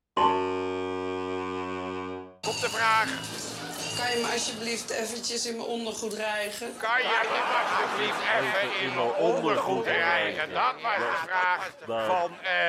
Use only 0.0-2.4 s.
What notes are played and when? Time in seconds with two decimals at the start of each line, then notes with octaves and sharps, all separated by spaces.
0.17 F#2 A5 C6